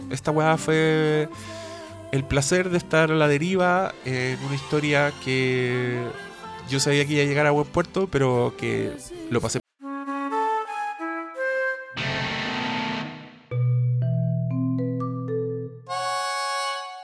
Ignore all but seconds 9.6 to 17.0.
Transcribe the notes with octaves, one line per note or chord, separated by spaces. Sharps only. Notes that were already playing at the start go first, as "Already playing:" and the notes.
C#4
C#4
A4
G#5
E4
C5
F#1 C3 D#3 A3
B3
B2
E3
C4
B4
D6
A4
C#5 F#5 G#5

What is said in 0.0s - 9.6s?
Esta weá fue el placer de estar a la deriva en una historia que yo sabía que iba a llegar a buen puerto, pero que lo pasé